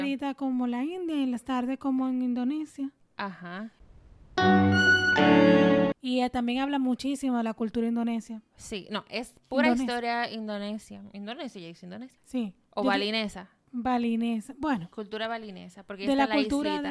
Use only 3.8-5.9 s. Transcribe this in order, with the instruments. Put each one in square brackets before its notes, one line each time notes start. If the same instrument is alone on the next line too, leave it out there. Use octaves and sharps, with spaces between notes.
[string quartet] G2 [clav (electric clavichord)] F#4
[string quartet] F#6
[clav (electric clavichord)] A2 D3 A5 [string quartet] F#3 C#4